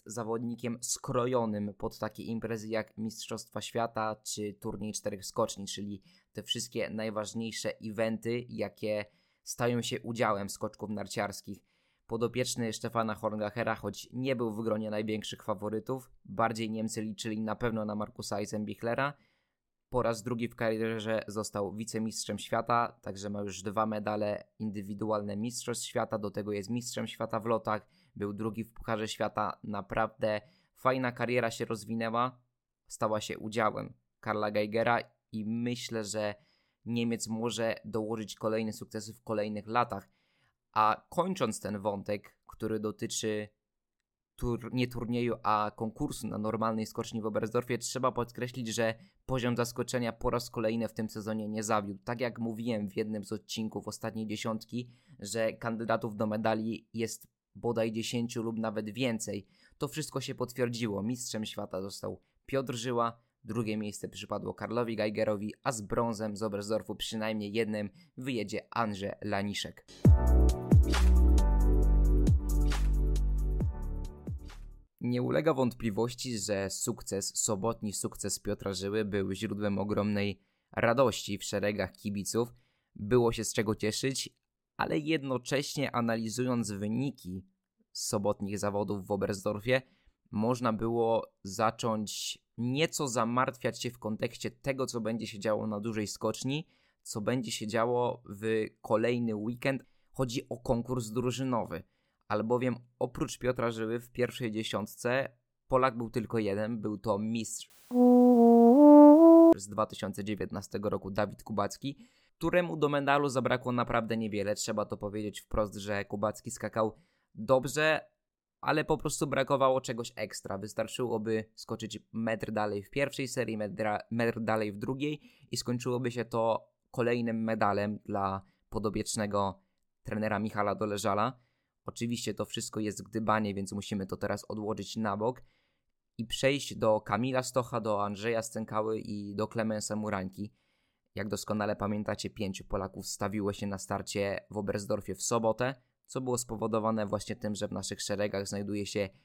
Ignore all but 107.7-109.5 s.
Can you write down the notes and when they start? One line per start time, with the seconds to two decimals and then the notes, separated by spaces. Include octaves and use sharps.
107.94 B3
108.35 A#3
108.77 D4
109.18 E4